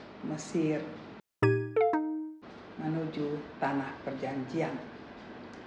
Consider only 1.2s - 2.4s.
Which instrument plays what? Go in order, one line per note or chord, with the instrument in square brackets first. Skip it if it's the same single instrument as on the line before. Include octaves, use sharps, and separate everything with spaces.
[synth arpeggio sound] A#2 D#4 G4 G#6 D#7
A4 F5
D#4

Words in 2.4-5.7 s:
menuju tanah perjanjian.